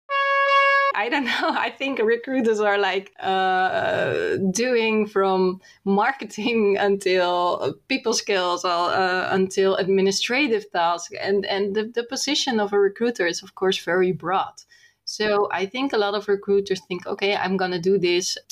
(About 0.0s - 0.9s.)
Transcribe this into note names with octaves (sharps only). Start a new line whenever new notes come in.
C#5
C#5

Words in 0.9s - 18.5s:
I don't know. I think recruiters are like uh, doing from marketing until people skills, uh, until administrative tasks, and and the, the position of a recruiter is of course very broad. So I think a lot of recruiters think, okay, I'm going to do this.